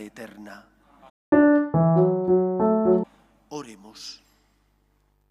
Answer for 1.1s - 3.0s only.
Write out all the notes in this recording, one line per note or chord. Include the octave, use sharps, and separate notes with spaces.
D4
E3
F#3
F#3
A3
F#3